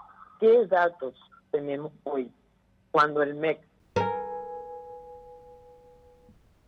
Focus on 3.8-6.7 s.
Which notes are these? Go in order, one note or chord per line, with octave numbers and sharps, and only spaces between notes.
A#4 B4 G#5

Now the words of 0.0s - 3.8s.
¿qué datos tenemos hoy cuando el MEC,